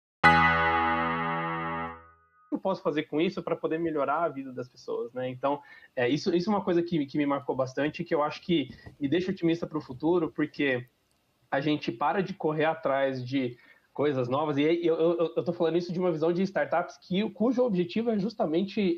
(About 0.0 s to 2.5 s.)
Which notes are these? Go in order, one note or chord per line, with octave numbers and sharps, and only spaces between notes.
E2 G#5 D#6 F#6 B6